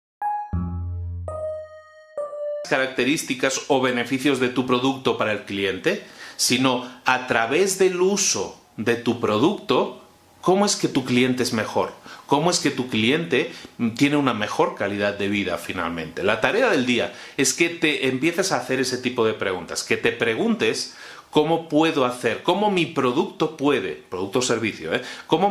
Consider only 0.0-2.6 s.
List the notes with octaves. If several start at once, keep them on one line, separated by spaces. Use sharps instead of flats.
G#5
F2
D#5
D5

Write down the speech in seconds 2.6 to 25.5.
características o beneficios de tu producto para el cliente, sino a través del uso de tu producto, cómo es que tu cliente es mejor, cómo es que tu cliente tiene una mejor calidad de vida finalmente. La tarea del día es que te empieces a hacer ese tipo de preguntas, que te preguntes cómo puedo hacer, cómo mi producto puede, producto o servicio, ¿eh? cómo